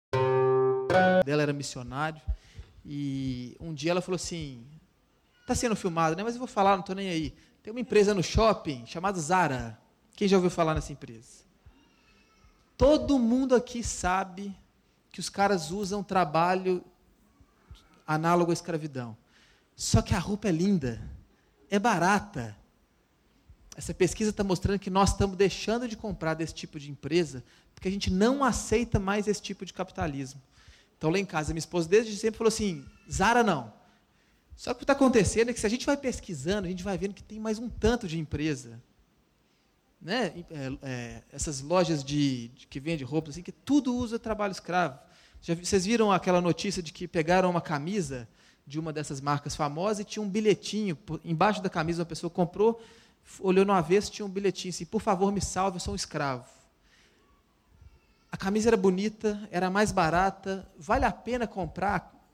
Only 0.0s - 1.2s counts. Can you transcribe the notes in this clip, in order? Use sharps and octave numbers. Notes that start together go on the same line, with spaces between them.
C3
F3
F#3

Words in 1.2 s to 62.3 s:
dela era missionário. E um dia ela falou assim: está sendo filmado, né? Mas eu vou falar, não estou nem aí. Tem uma empresa no shopping chamada Zara. Quem já ouviu falar nessa empresa? Todo mundo aqui sabe que os caras usam trabalho análogo à escravidão. Só que a roupa é linda, é barata. Essa pesquisa está mostrando que nós estamos deixando de comprar desse tipo de empresa porque a gente não aceita mais esse tipo de capitalismo. Então, lá em casa, minha esposa desde sempre falou assim: Zara não. Só que o que está acontecendo é que se a gente vai pesquisando, a gente vai vendo que tem mais um tanto de empresa. Né? É, é, essas lojas de, de, que vendem roupas, assim, que tudo usa trabalho escravo. Já, vocês viram aquela notícia de que pegaram uma camisa de uma dessas marcas famosas e tinha um bilhetinho embaixo da camisa, uma pessoa comprou, olhou no avesso, tinha um bilhetinho assim: por favor, me salve, eu sou um escravo. A camisa era bonita, era mais barata. Vale a pena comprar